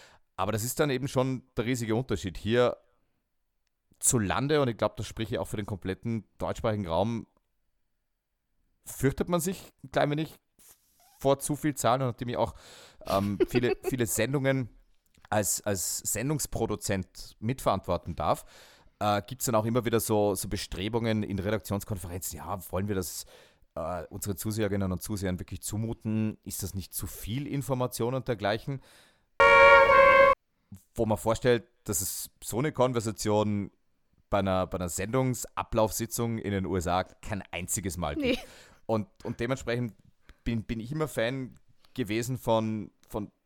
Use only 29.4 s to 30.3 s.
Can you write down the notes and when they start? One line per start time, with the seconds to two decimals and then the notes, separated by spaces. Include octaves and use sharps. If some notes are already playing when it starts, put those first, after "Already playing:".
Already playing: A#4 C#5
29.89 C5 C#5